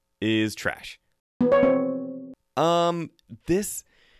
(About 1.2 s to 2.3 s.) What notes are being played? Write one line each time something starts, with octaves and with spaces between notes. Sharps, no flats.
B3
C#5
C4